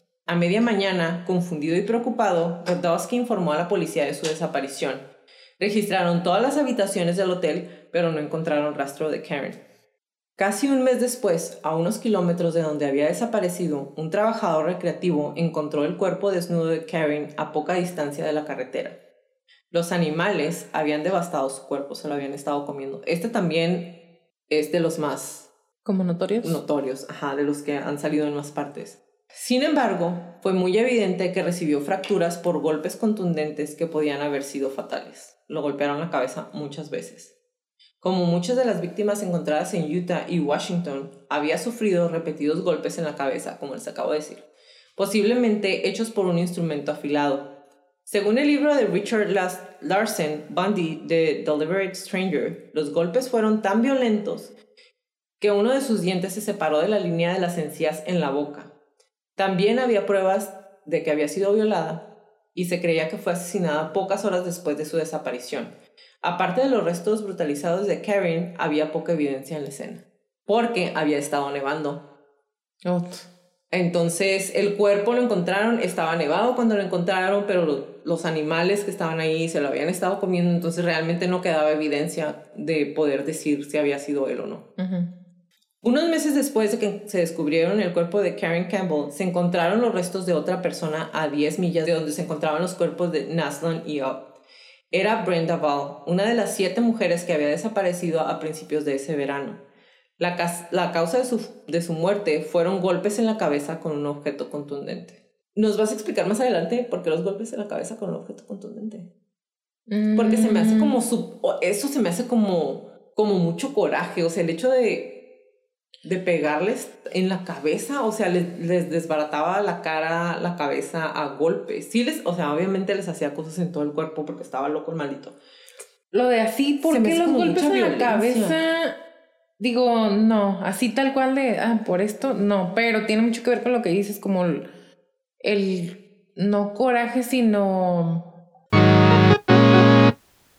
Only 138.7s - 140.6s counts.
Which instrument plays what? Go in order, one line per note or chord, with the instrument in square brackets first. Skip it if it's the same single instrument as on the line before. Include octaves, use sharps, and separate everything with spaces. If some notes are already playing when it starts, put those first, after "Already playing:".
[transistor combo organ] G#2 D#3 F#3 C#6
A#4
G#4
A#2 G#3 C#4 F#4
F#4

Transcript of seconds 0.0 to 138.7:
A media mañana, confundido y preocupado, Rodowski informó a la policía de su desaparición. Registraron todas las habitaciones del hotel, pero no encontraron rastro de Karen. Casi un mes después, a unos kilómetros de donde había desaparecido, un trabajador recreativo encontró el cuerpo desnudo de Karen a poca distancia de la carretera. Los animales habían devastado su cuerpo, se lo habían estado comiendo. Este también es de los más... ¿Como notorios? Notorios, ajá, de los que han salido en más partes. Sin embargo, fue muy evidente que recibió fracturas por golpes contundentes que podían haber sido fatales. Lo golpearon la cabeza muchas veces. Como muchas de las víctimas encontradas en Utah y Washington, había sufrido repetidos golpes en la cabeza, como les acabo de decir, posiblemente hechos por un instrumento afilado. Según el libro de Richard Larsen, Bundy, The Deliberate Stranger, los golpes fueron tan violentos que uno de sus dientes se separó de la línea de las encías en la boca. También había pruebas de que había sido violada y se creía que fue asesinada pocas horas después de su desaparición Aparte de los restos brutalizados de Karen, había poca evidencia en la escena, porque había estado nevando. Entonces, el cuerpo lo encontraron, estaba nevado cuando lo encontraron, pero los animales que estaban ahí se lo habían estado comiendo, entonces realmente no quedaba evidencia de poder decir si había sido él o no. Unos meses después de que se descubrieron el cuerpo de Karen Campbell, se encontraron los restos de otra persona a 10 millas de donde se encontraban los cuerpos de Naslund y Up era Brenda Ball, una de las siete mujeres que había desaparecido a principios de ese verano. La, causa de su, de su muerte fueron golpes en la cabeza con un objeto contundente. ¿Nos vas a explicar más adelante por qué los golpes en la cabeza con un objeto contundente? Porque se me hace como mm. su, eso se me hace como como mucho coraje, o sea, el hecho de de pegarles en la cabeza, o sea, les, desbarataba la cara, la cabeza a golpes. Sí les, o sea, obviamente les hacía cosas en todo el cuerpo porque estaba loco el maldito. Lo de así, ¿por qué los golpes en la cabeza? Digo, no, así tal cual de, ah, por esto, no, pero tiene mucho que ver con lo que dices, como el, no coraje, sino